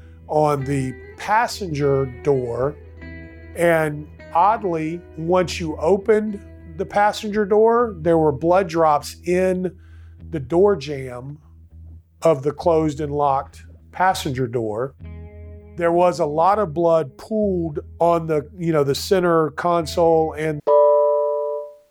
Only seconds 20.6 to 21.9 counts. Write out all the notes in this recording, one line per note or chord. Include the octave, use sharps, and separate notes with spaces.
A4 D5 B5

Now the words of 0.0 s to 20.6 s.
on the passenger door. And oddly, once you opened the passenger door, there were blood drops in the door jamb of the closed and locked passenger door. There was a lot of blood pooled on the, you know, the center console and